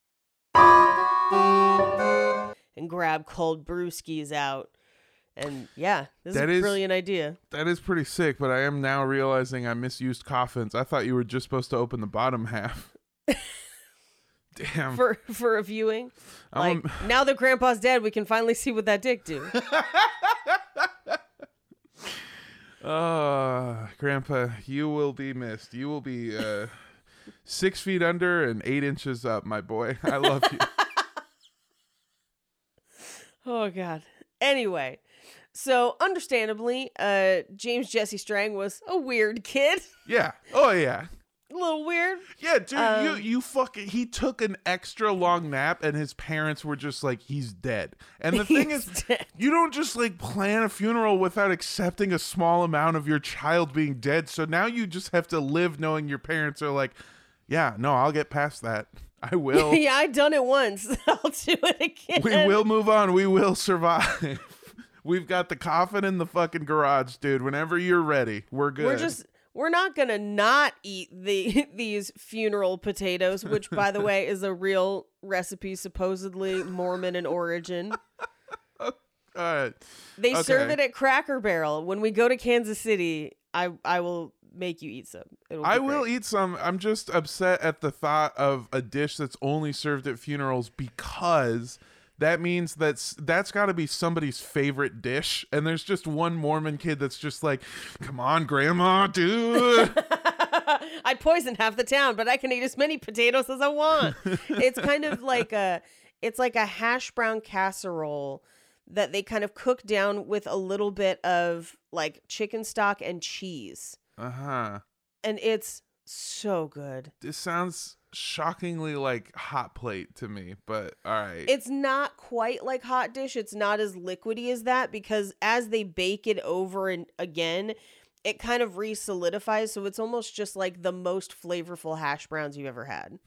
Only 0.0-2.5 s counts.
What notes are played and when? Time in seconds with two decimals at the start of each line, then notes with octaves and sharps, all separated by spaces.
0.55 F4 C#5 D#5 B5 D6
0.97 F#4
1.31 G3 F#4 G4
1.79 D5
1.98 G#3 C5 F#5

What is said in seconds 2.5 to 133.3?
and grab cold brewskis out. And yeah, this That is a is- brilliant idea. That is pretty sick, but I am now realizing I misused coffins. I thought you were just supposed to open the bottom half. Damn. For for a viewing. I'm Like now that grandpa's dead, we can finally see what that dick do. Oh, Grandpa, you will be missed. You will be uh, six feet under and eight inches up, my boy. I love you. Oh God. Anyway, so understandably, uh, James Jesse Strang was a weird kid, yeah. Oh yeah. A little weird. Yeah, dude, you Um, you fucking he took an extra long nap and his parents were just like he's dead. And the thing is dead. you don't just like plan a funeral without accepting a small amount of your child being dead. So now you just have to live knowing your parents are like, yeah, no, I'll get past that. I will. yeah, I done it once. I'll do it again. we will move on. We will survive. We've got the coffin in the fucking garage, dude. Whenever you're ready, we're good. We're just we're not gonna not eat the these funeral potatoes, which by the way is a real recipe, supposedly Mormon in origin. All right. They serve it at Cracker Barrel. When we go to Kansas City, I I will make you eat some. It'll I will great. eat some. I'm just upset at the thought of a dish that's only served at funerals because that means that's that's got to be somebody's favorite dish. And there's just one Mormon kid that's just like, "Come on, grandma, dude." I poisoned half the town, but I can eat as many potatoes as I want. it's kind of like a it's like a hash brown casserole that they kind of cook down with a little bit of like chicken stock and cheese. uh-huh. And it's so good. This sounds shockingly like hot plate to me, but all right. It's not quite like hot dish. It's not as liquidy as that because as they bake it over and again, it kind of re-solidifies. So it's almost just like the most flavorful hash browns you've ever had.